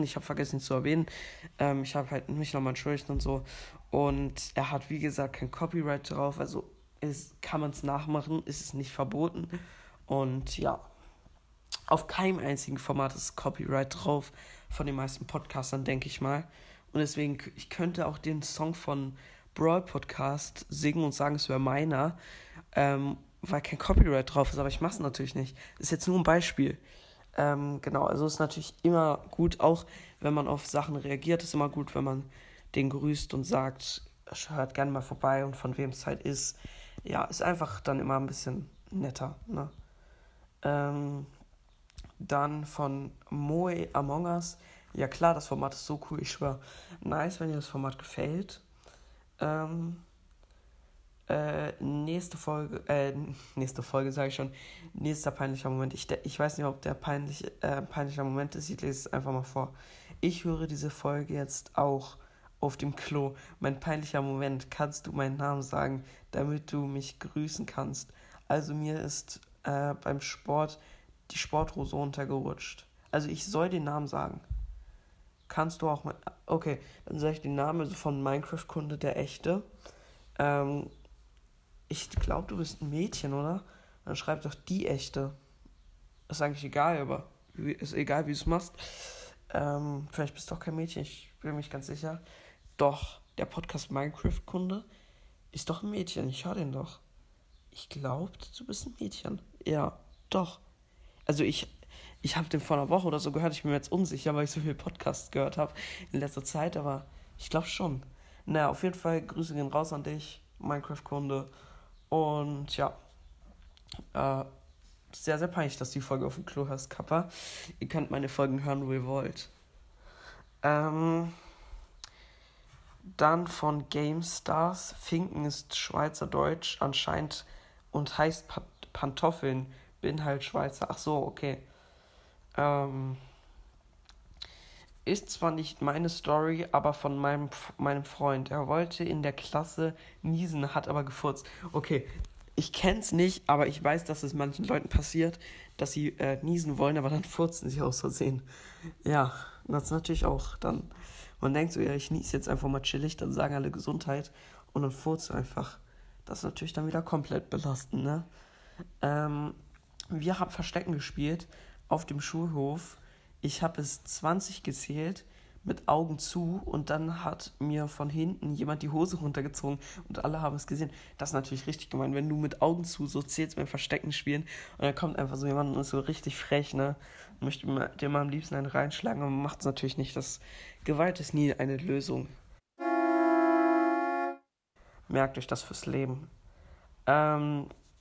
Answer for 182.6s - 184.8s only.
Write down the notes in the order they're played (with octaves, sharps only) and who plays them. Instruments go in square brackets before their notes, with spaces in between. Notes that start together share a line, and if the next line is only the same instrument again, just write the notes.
[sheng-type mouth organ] C#4 F4 [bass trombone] E4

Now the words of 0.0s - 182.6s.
Ich habe vergessen, zu erwähnen. Ähm, ich habe halt mich nochmal entschuldigt und so. Und er hat, wie gesagt, kein Copyright drauf. Also ist, kann man es nachmachen, ist es nicht verboten. Und ja, auf keinem einzigen Format ist Copyright drauf. Von den meisten Podcastern, denke ich mal. Und deswegen, ich könnte auch den Song von Brawl Podcast singen und sagen, es wäre meiner. Ähm, weil kein Copyright drauf ist, aber ich mache es natürlich nicht. Das ist jetzt nur ein Beispiel. Ähm, genau, also ist natürlich immer gut, auch wenn man auf Sachen reagiert, ist immer gut, wenn man den grüßt und sagt, hört gerne mal vorbei und von wem es halt ist. Ja, ist einfach dann immer ein bisschen netter. Ne? Ähm, dann von Moe Among Us. Ja klar, das Format ist so cool, ich schwör. Nice, wenn dir das Format gefällt. Ähm, äh, nächste Folge, äh, nächste Folge sage ich schon, nächster peinlicher Moment. Ich, ich weiß nicht, ob der peinlich, äh, peinlicher Moment ist, ich lese es einfach mal vor. Ich höre diese Folge jetzt auch auf dem Klo. Mein peinlicher Moment, kannst du meinen Namen sagen, damit du mich grüßen kannst. Also mir ist äh, beim Sport die Sporthose runtergerutscht. Also ich soll den Namen sagen. Kannst du auch mal. Okay, dann sage ich den Namen also von Minecraft-Kunde, der echte. Ähm, ich glaube, du bist ein Mädchen, oder? Dann schreib doch die echte. Ist eigentlich egal, aber ist egal, wie du es machst. Ähm, vielleicht bist du doch kein Mädchen, ich bin mir nicht ganz sicher. Doch, der Podcast Minecraft-Kunde ist doch ein Mädchen. Ich höre den doch. Ich glaube, du bist ein Mädchen. Ja, doch. Also ich, ich habe den vor einer Woche oder so gehört. Ich bin mir jetzt unsicher, weil ich so viel Podcasts gehört habe in letzter Zeit, aber ich glaube schon. Naja, auf jeden Fall Grüße gehen raus an dich, Minecraft-Kunde. Und ja, äh, sehr, sehr peinlich, dass die Folge auf dem Klo hast, Kappa. Ihr könnt meine Folgen hören, wo ihr wollt. Ähm, dann von GameStars. Finken ist Schweizerdeutsch anscheinend und heißt Pantoffeln. Bin halt Schweizer. Ach so, okay. Ähm, ist zwar nicht meine Story, aber von meinem, meinem Freund. Er wollte in der Klasse niesen, hat aber gefurzt. Okay, ich kenn's nicht, aber ich weiß, dass es manchen Leuten passiert, dass sie äh, niesen wollen, aber dann furzen sie aus Versehen. Ja, das ist natürlich auch dann. Man denkt so, ja, ich niese jetzt einfach mal chillig, dann sagen alle Gesundheit und dann furzt einfach. Das ist natürlich dann wieder komplett belastend, ne? Ähm, wir haben Verstecken gespielt auf dem Schulhof ich habe es 20 gezählt mit Augen zu und dann hat mir von hinten jemand die Hose runtergezogen und alle haben es gesehen. Das ist natürlich richtig gemein, wenn du mit Augen zu so zählst beim Verstecken spielen und dann kommt einfach so jemand und ist so richtig frech, ne? Und möchte dir mal am liebsten einen reinschlagen, aber macht es natürlich nicht. Das Gewalt ist nie eine Lösung.